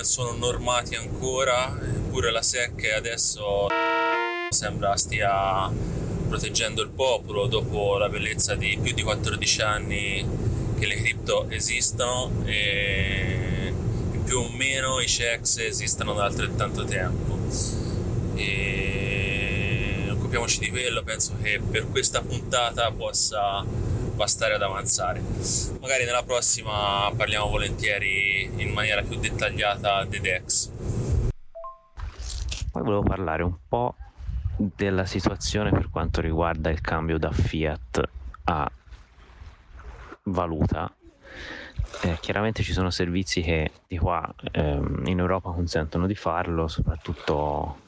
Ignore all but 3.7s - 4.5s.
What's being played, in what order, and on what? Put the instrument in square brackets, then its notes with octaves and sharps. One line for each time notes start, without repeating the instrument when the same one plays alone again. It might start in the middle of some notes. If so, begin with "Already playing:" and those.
Already playing: [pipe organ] E4 [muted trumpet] A#4
[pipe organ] F4